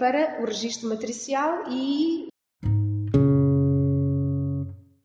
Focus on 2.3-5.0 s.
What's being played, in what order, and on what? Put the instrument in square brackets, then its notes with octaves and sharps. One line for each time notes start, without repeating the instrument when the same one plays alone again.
[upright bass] G#2 D#4
[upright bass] F#2 A#2 [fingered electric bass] C#3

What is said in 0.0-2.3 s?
para o registro matricial e,